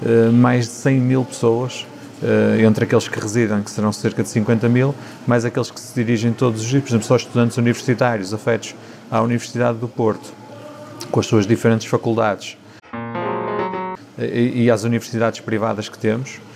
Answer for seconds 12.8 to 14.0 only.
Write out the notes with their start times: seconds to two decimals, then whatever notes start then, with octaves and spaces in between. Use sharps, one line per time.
12.93 A#2
13.15 F3
13.22 G#3
13.26 F#3
13.48 G#3
13.59 F#3
13.73 F#3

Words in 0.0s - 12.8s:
mais de 100 mil pessoas, entre aqueles que residem, que serão cerca de 50 mil, mais aqueles que se dirigem todos os dias, por exemplo, só estudantes universitários afetos à Universidade do Porto, com as suas diferentes faculdades,